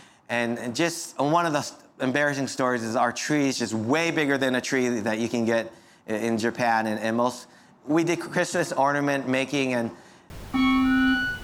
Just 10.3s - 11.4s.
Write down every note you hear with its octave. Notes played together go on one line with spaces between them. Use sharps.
C4 C#6
F#6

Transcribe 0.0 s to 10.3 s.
And, and just one of the embarrassing stories is our tree is just way bigger than a tree that you can get in Japan. And, and most, we did Christmas ornament making and,